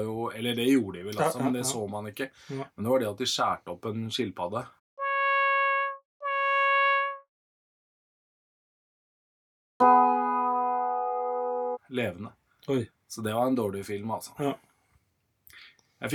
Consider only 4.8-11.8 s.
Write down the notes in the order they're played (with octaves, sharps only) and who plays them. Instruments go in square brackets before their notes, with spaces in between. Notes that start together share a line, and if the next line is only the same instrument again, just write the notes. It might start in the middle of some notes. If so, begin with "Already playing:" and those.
[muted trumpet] C#5
C#5
[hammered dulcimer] B3 G#4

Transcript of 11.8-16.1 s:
levende. Oi. Så det var en dårlig film, altså. Ja. Jeg